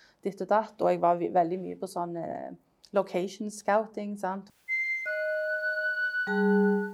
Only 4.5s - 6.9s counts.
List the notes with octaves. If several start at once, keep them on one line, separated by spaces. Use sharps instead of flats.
C7
D#5 F#6
G3 G#4 A5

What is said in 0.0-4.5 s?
ditt og datt. Og jeg var veldig mye på sånn eh, location scouting, sant?